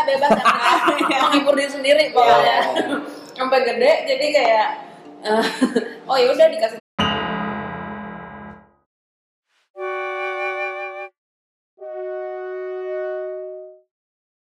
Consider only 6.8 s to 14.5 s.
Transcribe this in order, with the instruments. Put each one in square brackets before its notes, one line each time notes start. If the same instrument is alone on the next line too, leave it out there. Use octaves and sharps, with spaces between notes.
[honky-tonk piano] F1 C#2 D#6 F7 F#7
[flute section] F#4 D5 G5 D6
[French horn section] F#4 D#5